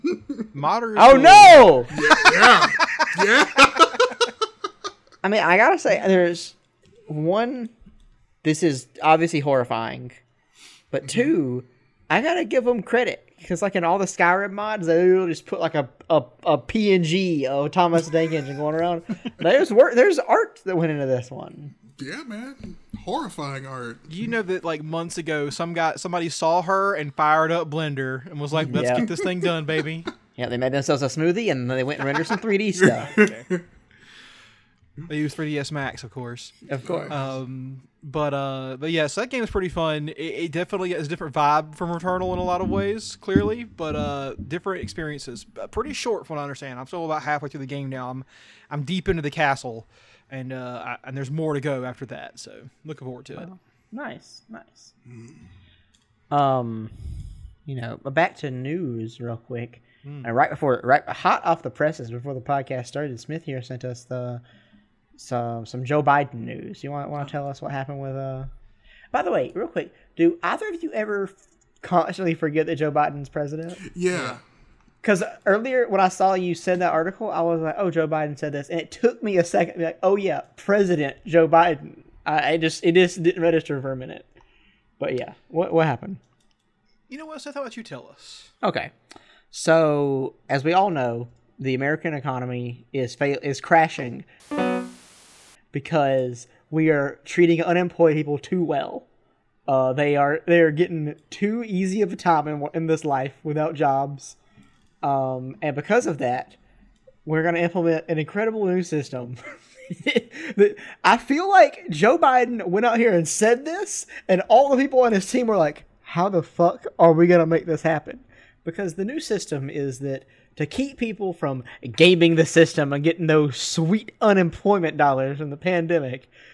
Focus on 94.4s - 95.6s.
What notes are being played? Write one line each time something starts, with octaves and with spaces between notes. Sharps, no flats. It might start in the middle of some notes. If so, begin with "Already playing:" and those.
D4
F#3 B3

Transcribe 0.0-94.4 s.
Modern. Oh will- no! Yeah. yeah. I mean, I gotta say, there's one. This is obviously horrifying, but mm-hmm. two, I gotta give them credit because, like in all the Skyrim mods, they literally just put like a a, a PNG of Thomas the Tank Engine going around. There's work. There's art that went into this one. Yeah, man. Horrifying art. You know that like months ago, some guy, somebody saw her and fired up Blender and was like, "Let's Yeah. get this thing done, baby." Yeah, they made themselves a smoothie and they went and rendered some 3D stuff. They use 3ds Max, of course. Of course. Um, but uh, but yes, that game is pretty fun. It, it definitely has a different vibe from Returnal in a lot of ways, clearly, but uh, different experiences. Uh, Pretty short, from what I understand. I'm still about halfway through the game now. I'm I'm deep into the castle, and uh, I, and there's more to go after that. So looking forward to it. Nice, nice. Um, you know, but back to news real quick. And right before, right hot off the presses before the podcast started, Smith here sent us the some some Joe Biden news. You want want to tell us what happened with uh? By the way, real quick, do either of you ever constantly forget that Joe Biden's president? Yeah. Because earlier when I saw you send that article, I was like, "Oh, Joe Biden said this," and it took me a second to be like, "Oh yeah, President Joe Biden." I, I just it just didn't register for a minute. But yeah, what what happened? You know what, Seth? How about you tell us? Okay, so as we all know, the American economy is fail is crashing